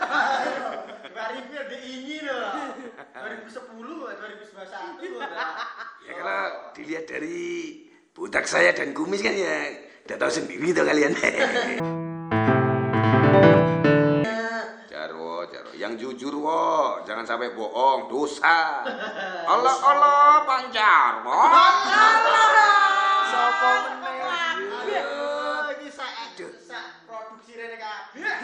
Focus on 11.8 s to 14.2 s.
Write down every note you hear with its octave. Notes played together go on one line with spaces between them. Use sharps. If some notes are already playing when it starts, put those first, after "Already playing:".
Already playing: E3
A2
C3
A2
A2
C3
D3
G3
E3
E3
D3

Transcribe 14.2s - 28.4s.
Jarwo, Jarwo, yang jujur wo, jangan sampai bohong, dosa. Allah Allah, Bang Jarwo. Sopo meneh? Aduh, iki sak sak produksi rene kabeh.